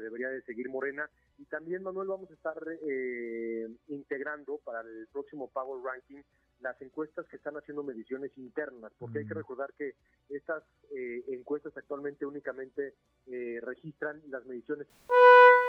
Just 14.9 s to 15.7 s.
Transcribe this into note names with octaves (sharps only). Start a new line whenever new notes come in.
B4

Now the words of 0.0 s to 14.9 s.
debería de seguir Morena. Y también, Manuel, vamos a estar eh, integrando para el próximo Power Ranking las encuestas que están haciendo mediciones internas, porque hay que recordar que estas eh, encuestas actualmente únicamente eh, registran las mediciones